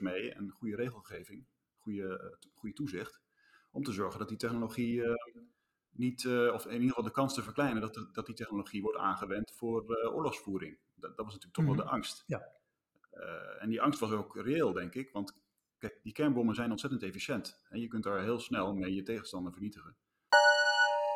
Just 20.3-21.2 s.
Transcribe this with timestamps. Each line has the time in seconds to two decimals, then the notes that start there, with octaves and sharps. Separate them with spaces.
20.33 D5 G#5 A#5 F#6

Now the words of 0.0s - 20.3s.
mee en goede regelgeving, goede, goede toezicht, om te zorgen dat die technologie niet, uh, of in ieder geval de kans te verkleinen dat, dat die technologie wordt aangewend voor uh, oorlogsvoering. Dat, dat, was natuurlijk toch wel Mhm. de angst. Ja. Uh, en die angst was ook reëel, denk ik. Want kijk, die kernbommen zijn ontzettend efficiënt. En je kunt daar heel snel mee je tegenstander vernietigen.